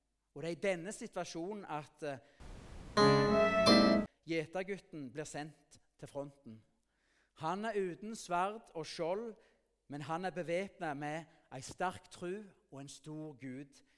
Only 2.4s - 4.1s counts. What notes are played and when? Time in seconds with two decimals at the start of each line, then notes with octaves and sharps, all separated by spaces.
2.97 C#3 G#3 D4
3.29 F#2 A3 E5
3.66 C2 G#3 A#3 D#4 C6 D6